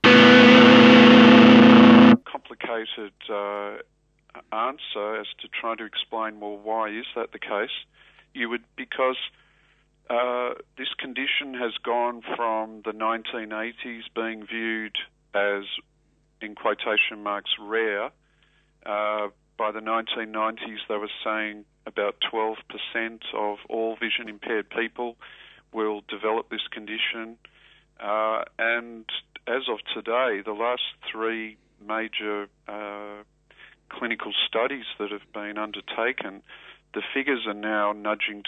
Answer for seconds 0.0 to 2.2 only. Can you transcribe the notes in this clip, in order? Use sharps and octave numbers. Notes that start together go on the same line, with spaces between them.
A2 B3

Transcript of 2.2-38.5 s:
complicated uh, answer as to trying to explain, well, why is that the case? You would, because uh, this condition has gone from the 1980s being viewed as, in quotation marks, rare. Uh, by the 1990s, they were saying about 12% of all vision impaired people will develop this condition. Uh, and as of today, the last three major uh, clinical studies that have been undertaken the figures are now nudging